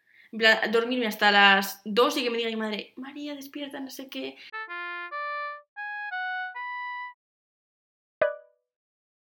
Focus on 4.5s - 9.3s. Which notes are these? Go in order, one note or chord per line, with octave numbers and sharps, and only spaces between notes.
A4
F4
D5
G#5
F#5
B5
B4 D5 D#5 D6 F#6 G#6